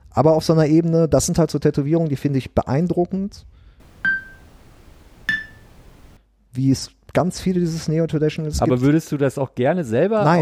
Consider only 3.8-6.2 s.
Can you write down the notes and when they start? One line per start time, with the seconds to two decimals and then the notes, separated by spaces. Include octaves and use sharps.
4.05 G6
5.29 A6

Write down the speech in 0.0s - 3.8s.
Aber auf so einer Ebene, das sind halt so Tätowierungen, die finde ich beeindruckend,